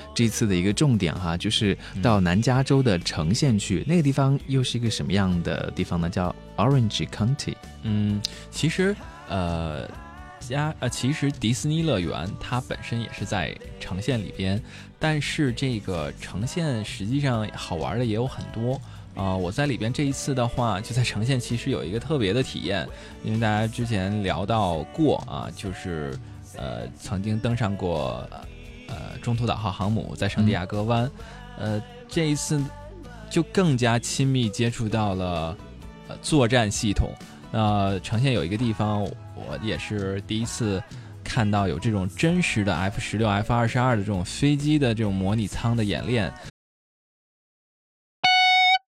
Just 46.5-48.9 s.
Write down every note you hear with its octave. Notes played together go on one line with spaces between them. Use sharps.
F#5